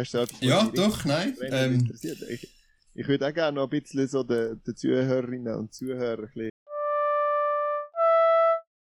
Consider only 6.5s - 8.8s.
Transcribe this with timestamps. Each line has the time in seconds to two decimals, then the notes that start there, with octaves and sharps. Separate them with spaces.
6.69 D5
7.96 E5